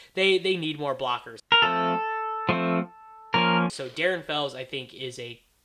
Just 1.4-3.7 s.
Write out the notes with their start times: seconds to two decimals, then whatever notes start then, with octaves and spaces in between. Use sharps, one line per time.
1.52 A#4
1.62 F3 A3 C4 A4
2.49 F3 A3 C4
3.34 F3 A#3 C#4 A#4